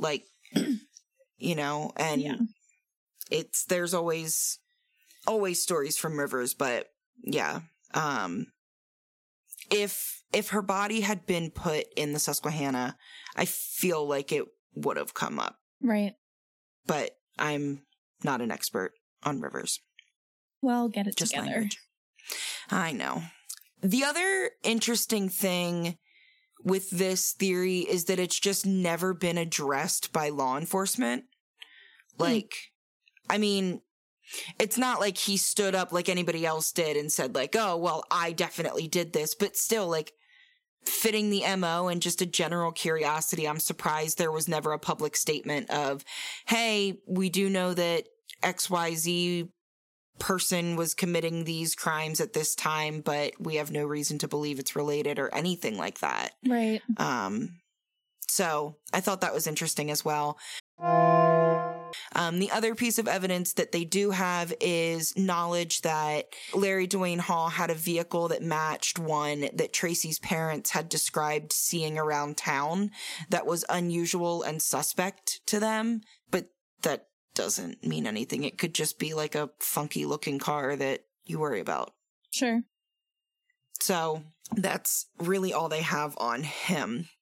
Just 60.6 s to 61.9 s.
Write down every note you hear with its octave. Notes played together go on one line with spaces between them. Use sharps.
E3 F4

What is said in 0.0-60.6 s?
Like, you know, and yeah. it's, there's always, always stories from rivers, but yeah. Um, if, if her body had been put in the Susquehanna, I feel like it would have come up, Right. but I'm not an expert on rivers. Well, get it Just together. language. I know. The other interesting thing with this theory is that it's just never been addressed by law enforcement. Hmm. Like, I mean, it's not like he stood up like anybody else did and said like, "Oh, well, I definitely did this," but still like fitting the MO and just a general curiosity, I'm surprised there was never a public statement of, "Hey, we do know that XYZ person was committing these crimes at this time, but we have no reason to believe it's related or anything like that. Right. Um, so I thought that was interesting as well.